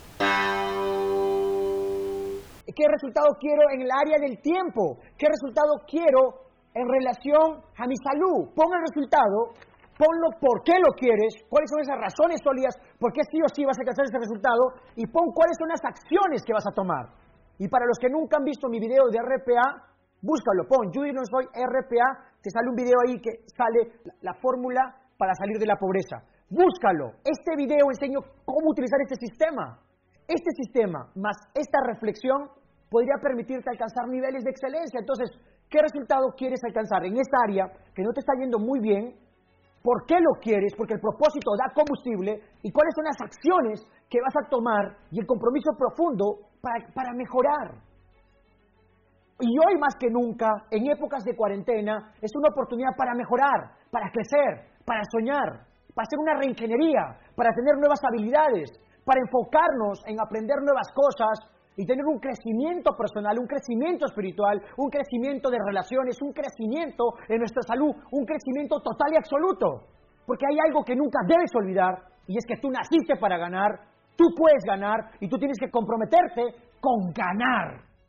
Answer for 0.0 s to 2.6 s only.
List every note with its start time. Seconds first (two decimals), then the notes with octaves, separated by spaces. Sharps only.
0.20 G2 G3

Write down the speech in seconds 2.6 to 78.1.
¿Qué resultado quiero en el área del tiempo? ¿Qué resultado quiero en relación a mi salud? Pon el resultado, ponlo por qué lo quieres, cuáles son esas razones sólidas, por qué sí o sí vas a alcanzar ese resultado y pon cuáles son las acciones que vas a tomar. Y para los que nunca han visto mi video de RPA, búscalo, pon Judy no soy RPA, te sale un video ahí que sale la, fórmula para salir de la pobreza. Búscalo. Este video enseño cómo utilizar este sistema. Este sistema más esta reflexión podría permitirte alcanzar niveles de excelencia. Entonces, ¿qué resultado quieres alcanzar en esta área que no te está yendo muy bien? ¿Por qué lo quieres? Porque el propósito da combustible y cuáles son las acciones que vas a tomar y el compromiso profundo para, mejorar. Y hoy más que nunca, en épocas de cuarentena, es una oportunidad para mejorar, para crecer, para soñar, para hacer una reingeniería, para tener nuevas habilidades, para enfocarnos en aprender nuevas cosas y tener un crecimiento personal, un crecimiento espiritual, un crecimiento de relaciones, un crecimiento en nuestra salud, un crecimiento total y absoluto. Porque hay algo que nunca debes olvidar y es que tú naciste para ganar, tú puedes ganar y tú tienes que comprometerte con ganar.